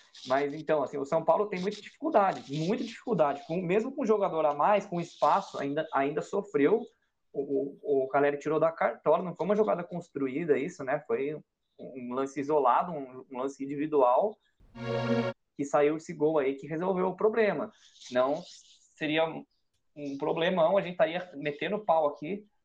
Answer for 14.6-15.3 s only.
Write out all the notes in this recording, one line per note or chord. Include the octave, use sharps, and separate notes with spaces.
B2 A#3 A#4 C#5
C#5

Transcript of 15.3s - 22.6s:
que saiu esse gol aí que resolveu o problema. Não seria um problemão, a gente estaria metendo pau aqui